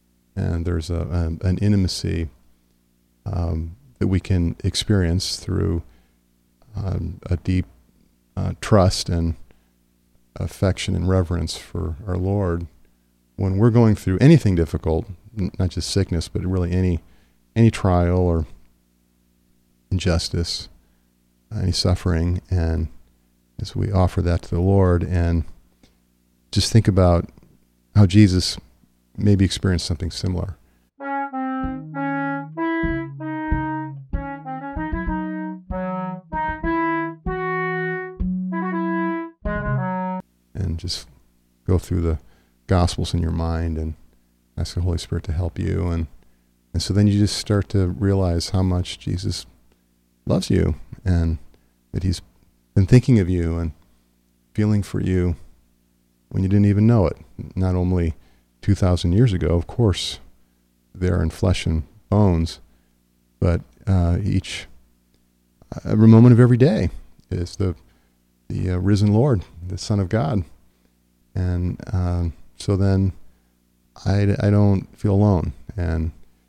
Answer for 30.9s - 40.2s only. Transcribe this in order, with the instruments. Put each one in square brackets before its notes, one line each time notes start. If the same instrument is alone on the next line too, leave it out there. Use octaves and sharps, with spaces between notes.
[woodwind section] C#4
C4
[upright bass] D#3
[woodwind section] C#4
E4
[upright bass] D#3
C#3
[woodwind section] D#4
[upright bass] C#3
[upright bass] D#3 [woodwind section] C#4
[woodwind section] C4
C#4
[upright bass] E3 [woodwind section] D#4
[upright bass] F#3 [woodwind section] E4
[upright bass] F#3 [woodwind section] D#4
[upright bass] E3 [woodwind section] F#3
[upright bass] E3 [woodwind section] D#4
[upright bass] E3
[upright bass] D#3 [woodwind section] E4
[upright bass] E3 [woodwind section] F#4
[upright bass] F#3
[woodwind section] E4
F#4
E4
[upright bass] E3 [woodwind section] G#3
[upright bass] C#3
[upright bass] C3 [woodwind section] G#3
[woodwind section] F#3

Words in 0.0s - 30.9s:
And there's a, an, an intimacy um, that we can experience through um, a deep uh, trust and affection and reverence for our Lord. When we're going through anything difficult, not just sickness, but really any any trial or injustice, any suffering, and as we offer that to the Lord, and just think about how Jesus maybe experienced something similar,